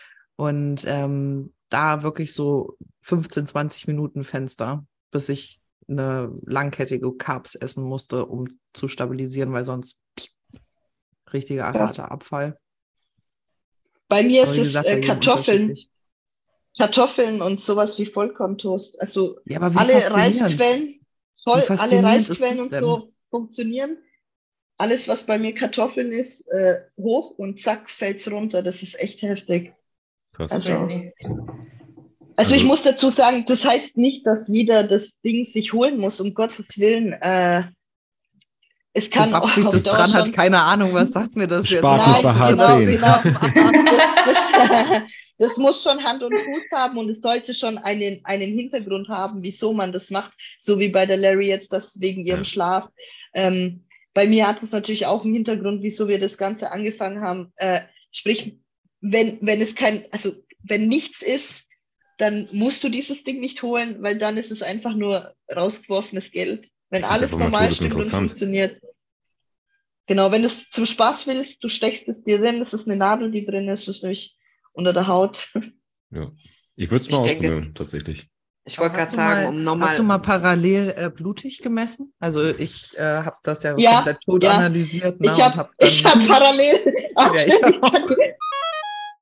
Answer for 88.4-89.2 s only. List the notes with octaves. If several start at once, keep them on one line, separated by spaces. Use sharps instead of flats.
D#6
C#5
E5
D#5
G#5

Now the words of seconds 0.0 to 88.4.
Und ähm, da wirklich so 15, 20 Minuten Fenster, bis ich eine langkettige Carbs essen musste, um zu stabilisieren, weil sonst richtiger Krass. harter Abfall. Bei mir ist es äh, Kartoffeln. Kartoffeln und sowas wie Vollkorntoast. Also Ja, alle. Reisquellen, voll, alle Reisquellen und denn? so funktionieren. Alles, was bei mir Kartoffeln ist, äh, hoch und zack, fällt's runter. Das ist echt heftig. Krass. Also. Also, ich Also- muss dazu sagen, das heißt nicht, dass jeder das Ding sich holen muss, um Gottes Willen. Äh, es kann babbt sich auf das dran, hat keine Ahnung, was sagt mir das jetzt? Nein, genau, H10. genau. Das, das, das muss schon Hand und Fuß haben und es sollte schon einen, einen Hintergrund haben, wieso man das macht, so wie bei der Larry jetzt, das wegen ihrem Ja. Schlaf. Ähm, bei mir hat es natürlich auch einen Hintergrund, wieso wir das Ganze angefangen haben. Äh, sprich, wenn, wenn es kein, also wenn nichts ist, dann musst du dieses Ding nicht holen, weil dann ist es einfach nur rausgeworfenes Geld. Wenn alles normal stimmt und funktioniert. Genau, wenn du es zum Spaß willst, du steckst es dir drin, das ist eine Nadel, die drin ist, das ist nämlich unter der Haut. Ja. Ich würde es mal ausprobieren, tatsächlich. Ich wollte gerade sagen, mal- um nochmal. Hast du mal parallel äh, blutig gemessen? Also ich äh, habe das ja, Ja, komplett tot ja. analysiert. Ne, Ich und habe hab ich hab parallel anständig ich auch.